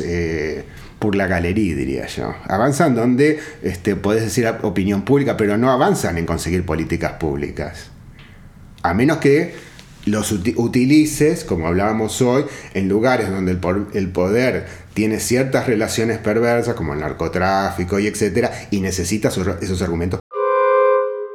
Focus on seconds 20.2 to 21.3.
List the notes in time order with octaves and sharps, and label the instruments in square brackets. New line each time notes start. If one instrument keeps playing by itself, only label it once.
[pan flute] G#4 [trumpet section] B4 C5 D6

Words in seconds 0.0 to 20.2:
Eh, por la galería, diría yo. Avanzan donde este, podés decir opinión pública, pero no avanzan en conseguir políticas públicas. A menos que los utilices, como hablábamos hoy, en lugares donde el, poder tiene ciertas relaciones perversas, como el narcotráfico y etcétera, y necesita esos argumentos